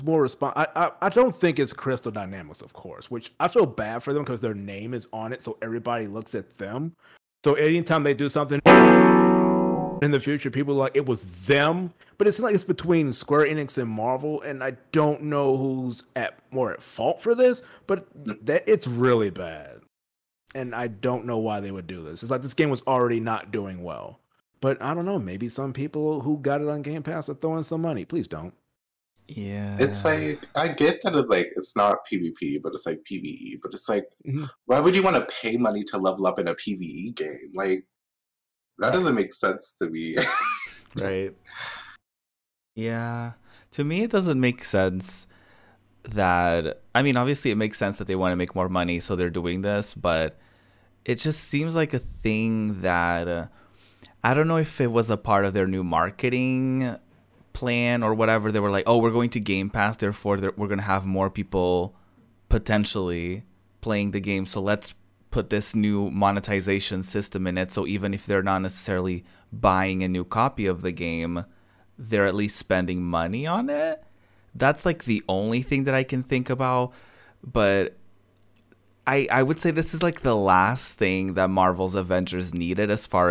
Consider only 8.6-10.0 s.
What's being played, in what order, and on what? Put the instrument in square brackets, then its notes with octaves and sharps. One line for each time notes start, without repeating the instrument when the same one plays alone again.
[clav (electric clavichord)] E3 F#3 B3 C#4 G4 A4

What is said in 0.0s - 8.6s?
more respons I, I I don't think it's Crystal Dynamics, of course, which I feel bad for them because their name is on it, so everybody looks at them. So anytime they do something